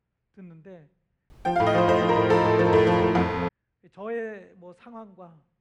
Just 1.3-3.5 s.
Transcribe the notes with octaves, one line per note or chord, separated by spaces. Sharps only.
F3 G5
F5
A2
D#5
F3 C5
A2 C5
F3
A#4
A2
F3 A4
A2
F3
A2
F3
A2
F2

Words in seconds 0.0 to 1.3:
듣는데